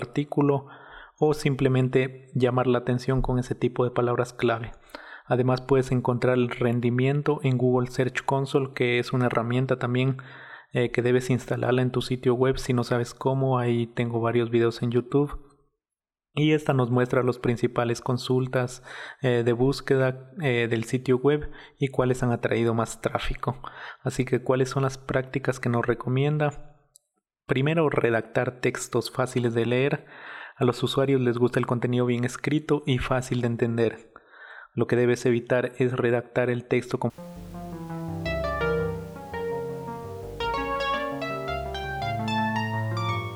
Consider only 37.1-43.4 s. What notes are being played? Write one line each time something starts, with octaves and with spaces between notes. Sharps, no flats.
F3
G1
F3
E3
E3
G2
C#2 E5
C#3 D5
E3 A#4
G2
G2
C#4
F2 A#4
C#3
F2
A#3
G2
G1
A#1 A#4
C#5
C#4
C#4 C#5
A#3 D5
C#3
E5
G3
C#2 F5
G3
G5
C#3
A2 F5
A3
A5
A3
A2 A#5
A2
F3
D6
G2 C#6